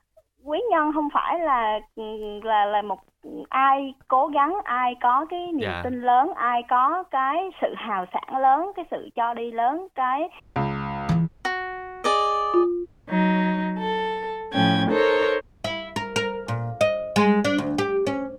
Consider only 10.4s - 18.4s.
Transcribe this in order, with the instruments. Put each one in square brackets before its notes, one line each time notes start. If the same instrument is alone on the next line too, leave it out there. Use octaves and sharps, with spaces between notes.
[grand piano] C#2
[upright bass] E3 G3
[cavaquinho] F#4
G#4 D5 D#5
[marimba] F4
[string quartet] F#3 D#4
A4
A2 F3 C#4 G5 G#6
D#4 A4 A#4 C5 C#5
[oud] E4
A#4
A#4
A#2
D#5
G#3
D4
D2
G4
C#4